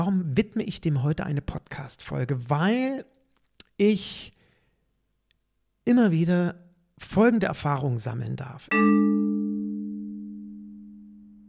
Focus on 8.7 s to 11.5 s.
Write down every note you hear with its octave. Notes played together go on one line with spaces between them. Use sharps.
G#3 D4 A4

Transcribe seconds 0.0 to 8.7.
Warum widme ich dem heute eine Podcast-Folge? Weil ich immer wieder folgende Erfahrungen sammeln darf.